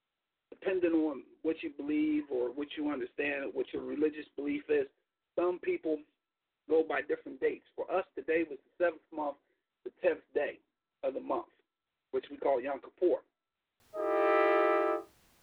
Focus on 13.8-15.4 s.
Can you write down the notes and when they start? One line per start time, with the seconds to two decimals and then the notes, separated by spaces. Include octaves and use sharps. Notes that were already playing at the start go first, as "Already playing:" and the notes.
13.96 E4 F4 G4 A4 D#5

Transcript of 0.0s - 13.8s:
depending on what you believe or what you understand, what your religious belief is, some people go by different dates. For us, today was the seventh month, the tenth day of the month, which we call Yom Kippur.